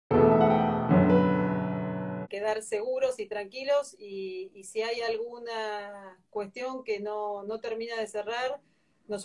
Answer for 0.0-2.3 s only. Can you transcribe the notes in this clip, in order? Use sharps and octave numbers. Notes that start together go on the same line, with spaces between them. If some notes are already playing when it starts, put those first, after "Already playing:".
E1 E2 B2 A3 A4
A4
E5
F#5
G5
G1 F#2 D3
B4